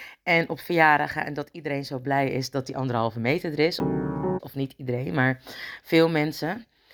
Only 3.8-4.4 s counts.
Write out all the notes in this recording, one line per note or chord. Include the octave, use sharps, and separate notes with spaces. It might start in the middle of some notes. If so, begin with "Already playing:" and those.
Already playing: D2 C3 D#3 F#3
F#3